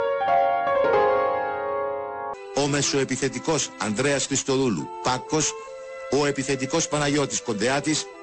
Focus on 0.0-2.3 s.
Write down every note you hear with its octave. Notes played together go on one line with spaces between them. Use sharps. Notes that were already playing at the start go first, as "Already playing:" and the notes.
Already playing: A#4 C#5
G5
C#5 F5
C#5
C5
A#4
G#4 C5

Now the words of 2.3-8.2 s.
ο μεσοεπιθετικός Ανδρέας Χριστοδούλου Πάκος, ο επιθετικός Παναγιώτης Κοντεάτης,